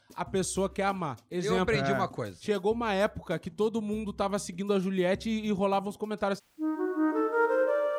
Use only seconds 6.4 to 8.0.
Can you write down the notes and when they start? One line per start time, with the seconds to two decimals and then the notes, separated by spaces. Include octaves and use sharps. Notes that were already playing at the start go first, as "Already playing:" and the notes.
6.59 D#4
6.78 F#4
6.95 D#4
7.14 A4
7.31 A#4
7.49 C5
7.67 D5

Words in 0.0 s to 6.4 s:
a pessoa quer amar. Exemplo, eu aprendi é. uma coisa. Chegou uma época que todo mundo tava seguindo a Juliette e, e rolava uns comentários